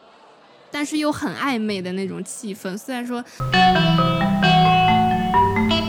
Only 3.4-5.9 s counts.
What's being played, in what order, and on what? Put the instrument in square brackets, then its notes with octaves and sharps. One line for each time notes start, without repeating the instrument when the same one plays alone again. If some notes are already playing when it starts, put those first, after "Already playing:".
Already playing: [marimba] C3
[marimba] F#3 [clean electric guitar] F#4
[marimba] E3 [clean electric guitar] E4
[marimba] C3
G3
[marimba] E3 [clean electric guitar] F#4
[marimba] A2
A3
F#3
G2
A3
[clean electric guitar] E4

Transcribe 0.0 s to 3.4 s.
但是又很暧昧的那种气氛，虽然说